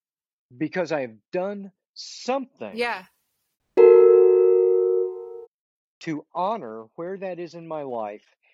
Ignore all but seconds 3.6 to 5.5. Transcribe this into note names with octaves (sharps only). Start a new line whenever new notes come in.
F#4 A4 A#4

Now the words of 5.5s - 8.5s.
To honor where that is in my life